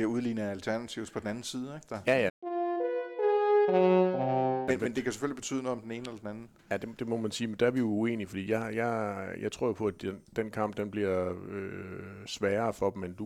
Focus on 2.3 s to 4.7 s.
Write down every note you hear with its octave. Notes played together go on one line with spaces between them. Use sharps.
F4
B4
G#4
F#3
C3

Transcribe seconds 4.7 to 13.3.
Men, men, det kan selvfølgelig betyde noget om den ene eller den anden. Ja, det, det må man sige, men der er vi jo uenige, fordi jeg, jeg, jeg tror på, at den, den kamp, den bliver øh, sværere for dem, end du